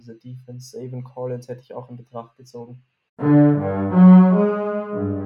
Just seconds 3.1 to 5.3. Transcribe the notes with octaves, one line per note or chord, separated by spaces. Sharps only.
D3
G2
F#3
G#3
G2